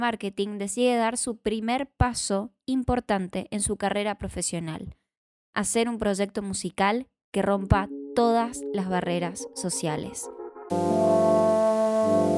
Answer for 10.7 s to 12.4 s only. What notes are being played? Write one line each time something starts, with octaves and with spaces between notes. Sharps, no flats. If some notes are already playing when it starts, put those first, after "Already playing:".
Already playing: G2 F3
A3
G2 F3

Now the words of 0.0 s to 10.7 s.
marketing, decide dar su primer paso importante en su carrera profesional, hacer un proyecto musical que rompa todas las barreras sociales.